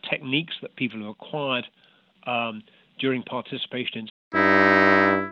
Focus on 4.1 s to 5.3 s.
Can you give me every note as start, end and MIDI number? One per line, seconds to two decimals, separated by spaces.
4.35 5.24 43
4.35 5.22 63
4.35 5.28 64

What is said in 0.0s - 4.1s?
techniques that people have acquired um, during participation in